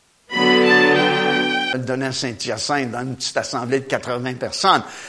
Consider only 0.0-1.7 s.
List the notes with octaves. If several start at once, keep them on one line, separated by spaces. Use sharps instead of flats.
D3 F#3 B3 B5
A5
G5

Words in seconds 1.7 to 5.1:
le donner à Saint-Hyacinthe dans une petite assemblée de 80 personnes.